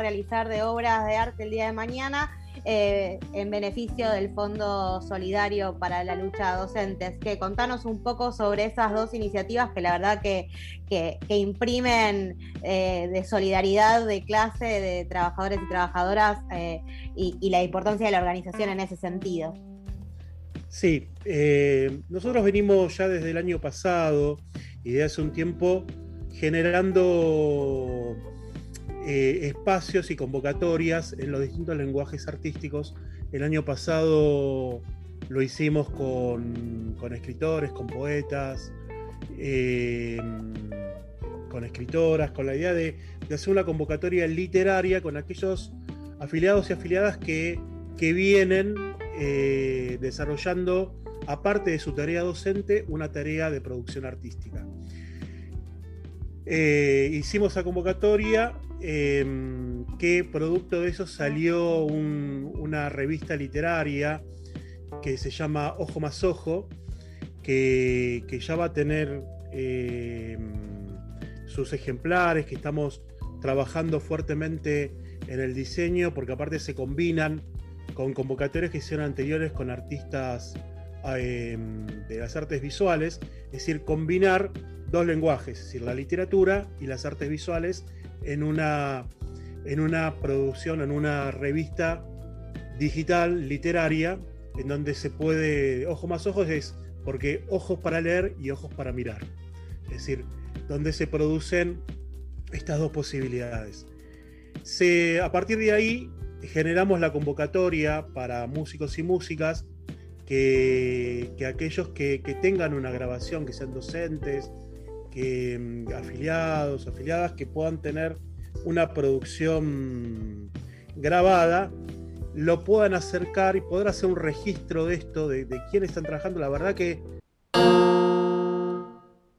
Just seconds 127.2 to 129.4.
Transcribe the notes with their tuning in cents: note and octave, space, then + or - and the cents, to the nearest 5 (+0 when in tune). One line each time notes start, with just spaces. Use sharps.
F3 +35 A#3 +0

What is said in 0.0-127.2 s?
a realizar de obras de arte el día de mañana eh, en beneficio del Fondo Solidario para la Lucha de Docentes. Que contanos un poco sobre esas dos iniciativas que la verdad que, que, imprimen eh, de solidaridad de clase de trabajadores y trabajadoras eh, y, la importancia de la organización en ese sentido. Sí, nosotros venimos ya desde el año pasado y de hace un tiempo generando eh, espacios y convocatorias en los distintos lenguajes artísticos. El año pasado lo hicimos con, escritores, con poetas, eh, con escritoras, con la idea de, hacer una convocatoria literaria con aquellos afiliados y afiliadas que, vienen eh, desarrollando, aparte de su tarea docente, una tarea de producción artística. hicimos esa convocatoria Em, que producto de eso salió una revista literaria que se llama Ojo más Ojo, que, ya va a tener em, sus ejemplares, que estamos trabajando fuertemente en el diseño, porque aparte se combinan con convocatorias que hicieron anteriores con artistas em, de las artes visuales, es decir, combinar dos lenguajes, es decir, la literatura y las artes visuales en una, en una producción, en una revista digital, literaria, en donde se puede, ojo más ojos es porque ojos para leer y ojos para mirar. Es decir, donde se producen estas dos posibilidades. Se, a partir de ahí generamos la convocatoria para músicos y músicas que, aquellos que, que, tengan una grabación, que sean docentes, mm, afiliados, afiliadas que puedan tener una producción grabada, lo puedan acercar y poder hacer un registro de esto, de, de quiénes están trabajando. La verdad que